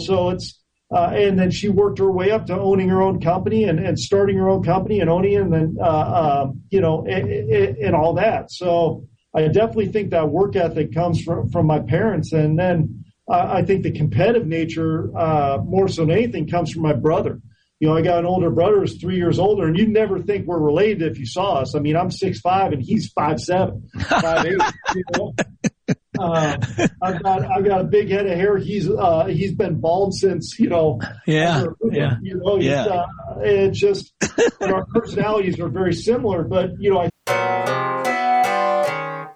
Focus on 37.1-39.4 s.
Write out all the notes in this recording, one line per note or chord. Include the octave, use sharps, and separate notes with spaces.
A#2 F#3 B3
C3 F3 G#3
F#3 B3 E4
G3 B3 D4 F4
D#3 G#3 C#4